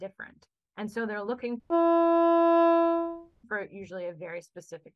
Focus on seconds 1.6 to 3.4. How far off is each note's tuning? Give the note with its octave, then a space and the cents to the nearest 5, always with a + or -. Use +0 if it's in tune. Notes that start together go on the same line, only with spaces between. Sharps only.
E4 +30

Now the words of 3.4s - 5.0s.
for usually a very specific